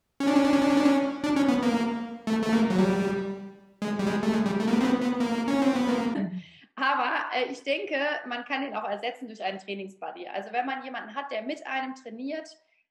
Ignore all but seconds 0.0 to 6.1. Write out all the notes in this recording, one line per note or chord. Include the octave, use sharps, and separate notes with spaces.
C#4
D4
C#4
D4
C#4
D4
C#4
D4
C#4
D4
C#4
B3
A#3
A3
A3
A#3
F#3
G3
G#3
G3
G#3
A3
G#3
G3
A3
A#3
B3
C4
B3
B3
A#3
C#4
C4
B3
A#3